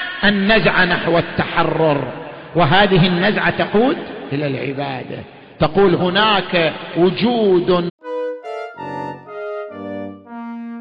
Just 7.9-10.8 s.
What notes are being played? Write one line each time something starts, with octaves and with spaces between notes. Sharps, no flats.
D#4 B4
A4 A#4 D5 E5 F5
F#1 B2 F#3 D4 A5 A#5
G#4 D#5 F5
G2 A#3 D4 D5
A#3